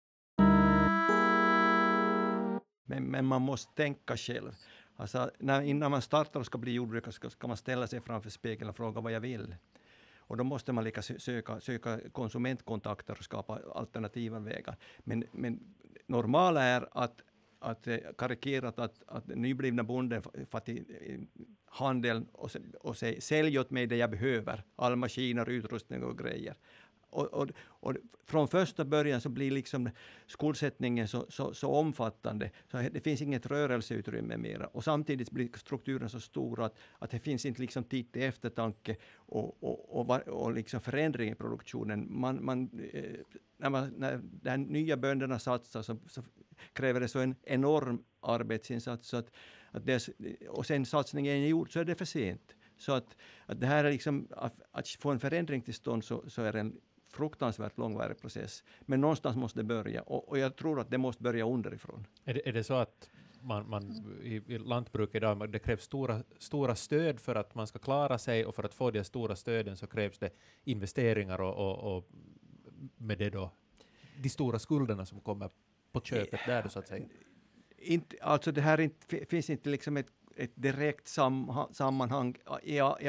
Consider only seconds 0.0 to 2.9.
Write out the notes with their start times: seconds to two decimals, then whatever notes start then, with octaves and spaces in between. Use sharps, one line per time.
0.39 D2 G3 D#4 E4 A#4
1.09 G3 A#3 G#4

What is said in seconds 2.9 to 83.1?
Men, men man måste tänka själv. Han sa, när, innan man startar och ska bli jordbrukare ska, ska man ställa sig framför spegeln och fråga vad jag vill. Och då måste man lika söka, söka konsumentkontakter och skapa alternativa vägar. Men, men normala är att, att eh, karikerat att, att nyblivna bonden får till handeln och, och säger sälj åt mig det jag behöver, all maskiner, utrustning och grejer. Och, och, och, från första början så blir liksom skuldsättningen så, så, så omfattande, så det finns inget rörelseutrymme mera. Och samtidigt blir strukturen så stor att, att det finns inte liksom tid till eftertanke och, och, och, och liksom förändring i produktionen. Man, man, eh, när, man, när de nya bönderna satsar så, så kräver det så en enorm arbetsinsats. Så att, att det, och sen satsningen är gjord så är det för sent. Så att, att det här är liksom, att, att få en förändring till stånd så, så är det en fruktansvärt långvarig process. Men någonstans måste det börja och, och jag tror att det måste börja underifrån. Är det, är det så att man, man, i, i lantbruk idag, det krävs stora, stora stöd för att man ska klara sig och för att få de stora stöden så krävs det investeringar och, och, och med det då de stora skulderna som kommer på köpet där så att säga? Inte, alltså det här inte, finns inte liksom ett ett direkt sam, sammanhang i, i